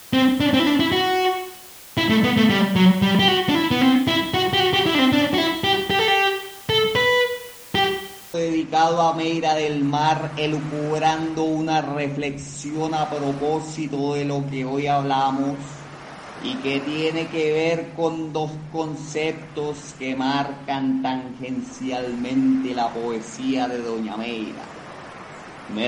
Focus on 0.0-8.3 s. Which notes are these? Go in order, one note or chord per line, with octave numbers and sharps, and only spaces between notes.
C4
D4
C4
E4
D4
E4
F#4
E4
A3
B3
A3
G3
F#3
G3
G4
F#4
D4
E4
B3
C4
E4
F#4
G4
F#4
G4
E4
D4
C4
D4
F#4
E4
G4
G4
A4
G4
A4
B4
G4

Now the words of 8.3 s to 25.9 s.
dedicado a Meira del Mar elucubrando una reflexión a propósito de lo que hoy hablamos y que tiene que ver con dos conceptos que marcan tangencialmente la poesía de Doña Meira. Me